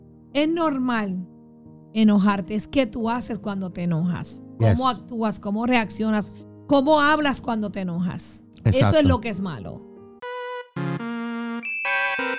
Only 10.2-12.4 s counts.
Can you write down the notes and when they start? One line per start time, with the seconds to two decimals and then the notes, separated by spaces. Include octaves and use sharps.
10.22 B4
10.76 C#3 F3
11.00 A#3
11.63 D7 E7
11.85 C#5 G5 B5 G6 C#7 D#7
12.19 C4 A#4 B4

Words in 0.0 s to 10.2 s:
es normal enojarte. Es que tú haces cuando te enojas. Cómo actúas, cómo reaccionas, cómo hablas cuando te enojas. Eso es lo que es malo.